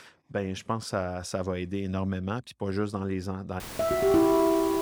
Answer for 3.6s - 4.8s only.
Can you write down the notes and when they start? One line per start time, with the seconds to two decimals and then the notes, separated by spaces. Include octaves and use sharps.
3.79 E5
3.91 F#4
4.02 G4
4.14 E4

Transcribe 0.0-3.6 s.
ben je pense que ça, ça, va aider énormément, puis pas juste dans les, dans